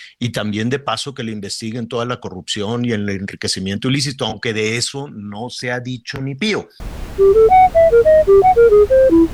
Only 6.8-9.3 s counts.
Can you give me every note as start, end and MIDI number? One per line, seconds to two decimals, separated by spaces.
7.18 7.31 67
7.34 7.49 69
7.50 7.65 78
7.75 7.88 76
7.91 8.00 70
8.05 8.21 75
8.27 8.42 67
8.43 8.51 78
8.56 8.70 70
8.70 8.83 68
8.90 9.11 72
9.11 9.23 64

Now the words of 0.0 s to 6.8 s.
y también de paso que le investiguen toda la corrupción y el enriquecimiento ilícito, aunque de eso no se ha dicho ni pío.